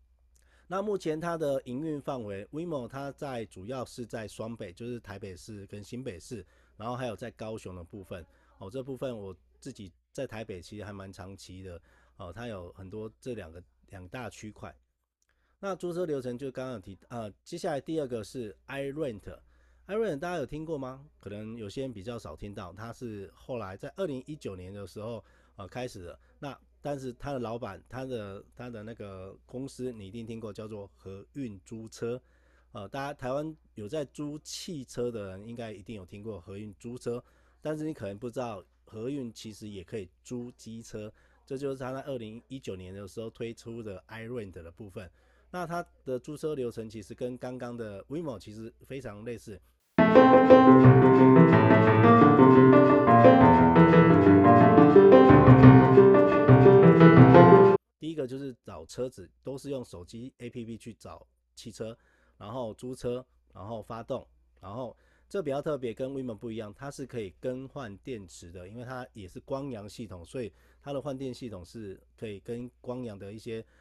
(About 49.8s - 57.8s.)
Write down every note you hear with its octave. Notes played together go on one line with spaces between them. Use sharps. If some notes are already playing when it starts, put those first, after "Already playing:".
A3
C4
C4
C4
C3
C2
C3
C3
E3
A2
A3
A2
A#3
D3
C3
C3
D4
D4
A#2
C4
E2
E2
E3
E3
G2
G2
A#2
A3
D3
G3
C4
D2
C2
C2
C3
G3
D4
D4
C2
G3
E3
E3
C2
F3
G3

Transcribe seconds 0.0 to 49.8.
那目前它的营运范围，WeMo 它在主要是在双北，就是台北市跟新北市，然后还有在高雄的部分。哦，这部分我自己在台北其实还蛮长期的。哦，它有很多这两个两大区块。那租车流程就刚刚有提，呃，接下来第二个是 iRent，iRent 大家有听过吗？可能有些人比较少听到，它是后来在二零一九年的时候呃开始的。那但是他的老板，他的他的那个公司你一定听过，叫做和运租车，呃，大家台湾有在租汽车的人，应该一定有听过和运租车，但是你可能不知道和运其实也可以租机车，这就是他在二零一九年的时候推出的 iRent 的部分。那它的租车流程其实跟刚刚的 WeMo 其实非常类似。